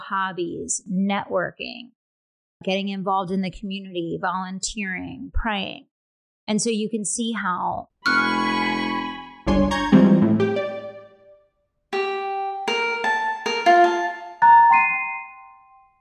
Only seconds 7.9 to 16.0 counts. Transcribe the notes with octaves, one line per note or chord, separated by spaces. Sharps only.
F1 G#5 B5 C#6 F6 F#6
G1 C#2 D4 C#5 G#5 C6
A#5 C#6 G6 G#6
E3 F3 G3 G#3 C4
A2
G4
D5
G4
A#4
A5
A#4
F4
A5
A#5 F#6 A6
G5 C6 C7 D#7